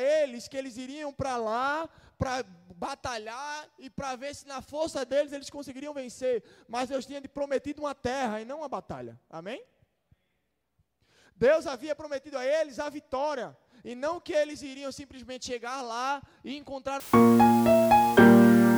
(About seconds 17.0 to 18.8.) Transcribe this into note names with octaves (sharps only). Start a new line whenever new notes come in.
A#2 A#3 C#6
G#5
E5
G#5
A#2 G3 A#3 G6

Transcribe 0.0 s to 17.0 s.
eles que eles iriam para lá para batalhar e para ver se na força deles eles conseguiriam vencer. Mas Deus tinha prometido uma terra e não uma batalha. Amém? Deus havia prometido a eles a vitória. E não que eles iriam simplesmente chegar lá e encontrar